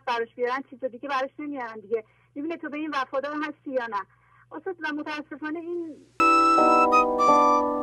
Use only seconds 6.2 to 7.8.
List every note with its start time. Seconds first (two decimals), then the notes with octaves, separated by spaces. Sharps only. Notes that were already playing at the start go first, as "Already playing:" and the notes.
Already playing: D4 E4 G4 B4 E6
6.57 G3 B3 D#4
6.92 D#6
7.19 D6
7.27 B3 D4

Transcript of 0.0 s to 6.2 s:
براش بیارن چیز دیگه براش نمیارن دیگه. می‌بینه تو به این وفادار هستی یا نه؟ استاد و متاسفانه این